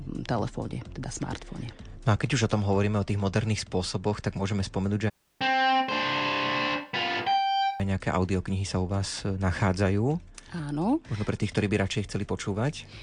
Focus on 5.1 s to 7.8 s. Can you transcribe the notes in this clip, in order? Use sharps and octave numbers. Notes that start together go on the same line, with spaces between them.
C4
D4 C5
B3 F4
G5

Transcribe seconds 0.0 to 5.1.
telefóne, teda smartfóne. No a keď už o tom hovoríme o tých moderných spôsoboch, tak môžeme spomenúť, že